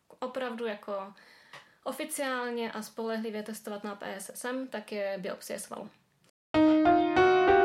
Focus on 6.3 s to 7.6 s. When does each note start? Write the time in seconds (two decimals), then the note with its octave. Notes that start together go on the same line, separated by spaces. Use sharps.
6.54 D#4
6.85 F4
7.16 F#4
7.48 G4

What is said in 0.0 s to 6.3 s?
opravdu jako oficiálně a spolehlivě testovat na PSSM, tak je biopsie svalu.